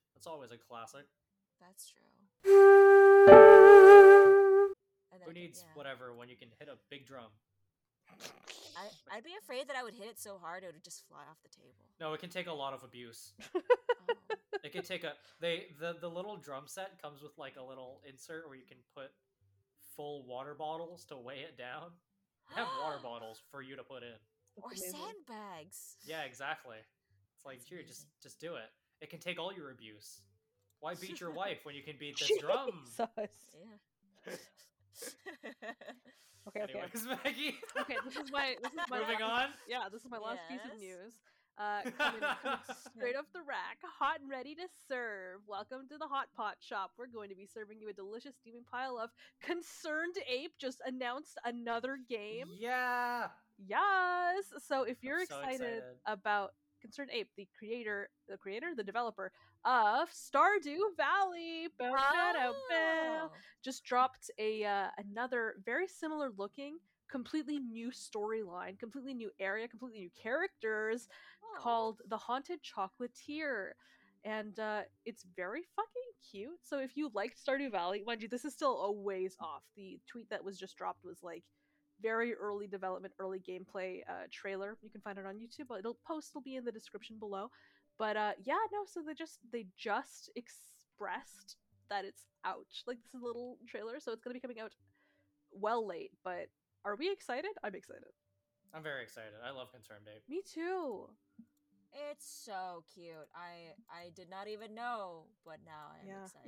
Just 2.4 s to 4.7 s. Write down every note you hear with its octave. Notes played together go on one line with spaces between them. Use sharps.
G4
A4 D5